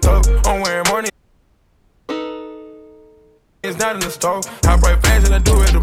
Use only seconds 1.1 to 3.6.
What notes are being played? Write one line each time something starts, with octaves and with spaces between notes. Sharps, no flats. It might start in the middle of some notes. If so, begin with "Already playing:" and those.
D#4 A4 B4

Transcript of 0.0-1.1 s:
throat. I'm wearing money,